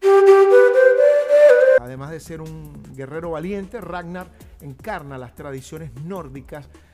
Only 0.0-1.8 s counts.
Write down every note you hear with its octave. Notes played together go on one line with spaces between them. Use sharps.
G4
G4
B4
C5
D5
D5
B4
C5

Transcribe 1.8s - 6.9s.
Además de ser un guerrero valiente, Ragnar encarna las tradiciones nórdicas